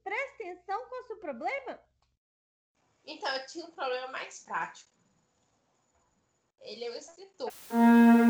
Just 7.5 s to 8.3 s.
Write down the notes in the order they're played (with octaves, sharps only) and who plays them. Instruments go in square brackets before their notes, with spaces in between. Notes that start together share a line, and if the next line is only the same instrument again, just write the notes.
[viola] A#3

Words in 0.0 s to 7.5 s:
Presta atenção qual é o seu problema. Então, eu tinha um problema mais prático. Ele é o escritor.